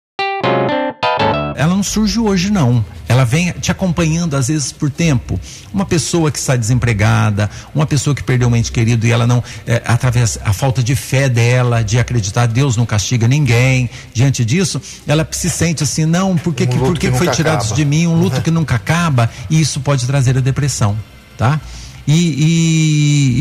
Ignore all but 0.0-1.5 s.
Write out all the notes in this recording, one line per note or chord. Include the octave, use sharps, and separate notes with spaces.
G4
C3 F#3 G#3 C#4 F4
C4 D4
B4 D#5 F5 G5 A5
D#2 G#2 C#4 A4 A5
D2 E5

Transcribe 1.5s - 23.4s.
ela não surge hoje não. Ela vem te acompanhando às vezes por tempo. Uma pessoa que está desempregada, uma pessoa que perdeu um ente querido e ela não, é, através a falta de fé dela, de acreditar Deus não castiga ninguém. Diante disso, ela se sente assim, não, por que, um que, por que, que foi tirado acaba. de mim? Um luto uhum. que nunca acaba. E isso pode trazer a depressão, tá? E, e,